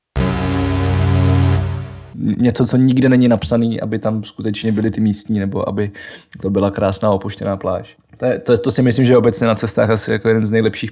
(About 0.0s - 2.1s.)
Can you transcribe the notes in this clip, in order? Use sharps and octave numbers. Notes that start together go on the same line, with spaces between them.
C2 F#2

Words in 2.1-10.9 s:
něco, co nikde není napsaný, aby tam skutečně byly ty místní, nebo aby to byla krásná opuštěná pláž. To, je, to, to si myslím, že obecně na cestách asi jako jeden z nejlepších